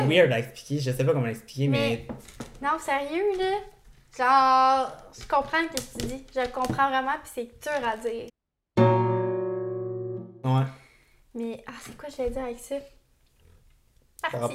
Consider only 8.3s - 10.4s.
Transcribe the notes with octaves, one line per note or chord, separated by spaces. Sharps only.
A#2 F#3